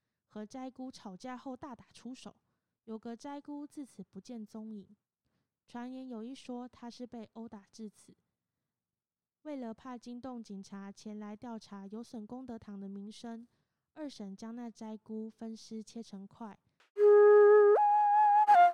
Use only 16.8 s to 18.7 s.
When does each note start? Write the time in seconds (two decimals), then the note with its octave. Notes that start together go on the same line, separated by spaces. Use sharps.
16.98 G#4
17.76 G#5
18.47 G#5
18.55 F5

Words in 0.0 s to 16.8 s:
和斋姑吵架后大打出手，有个斋姑自此不见踪影。传言有一说，他是被殴打致死。为了怕惊动警察前来调查，有损功德堂的名声，二婶将那斋姑分尸切成块，